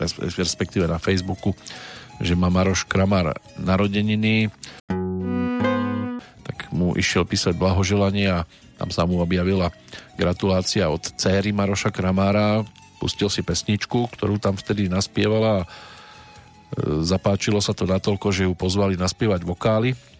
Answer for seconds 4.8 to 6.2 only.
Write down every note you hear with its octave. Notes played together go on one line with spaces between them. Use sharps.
F#2
B3
G#2 C5